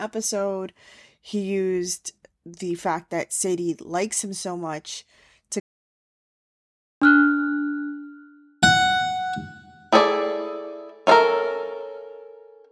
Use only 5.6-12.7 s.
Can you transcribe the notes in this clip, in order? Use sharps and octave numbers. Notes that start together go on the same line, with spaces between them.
D4 F6 F#6
F#5
E4 G#4 A4 C#5 D5
C#4 E4 F4 A4 A#4